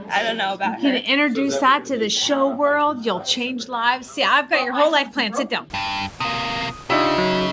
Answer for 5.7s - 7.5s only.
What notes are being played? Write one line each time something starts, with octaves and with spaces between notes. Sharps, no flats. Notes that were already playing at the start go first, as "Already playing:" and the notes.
G2
C3 A#3 D#6
C#3 D4 D#4 F4 G4 E5
F#3